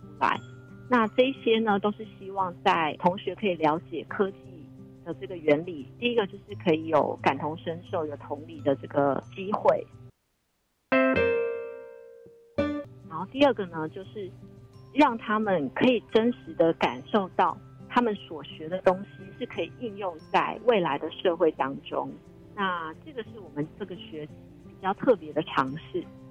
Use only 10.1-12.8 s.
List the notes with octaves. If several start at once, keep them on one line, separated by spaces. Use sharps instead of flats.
C4 C5 E5
A#4 C5 D5
D4 D5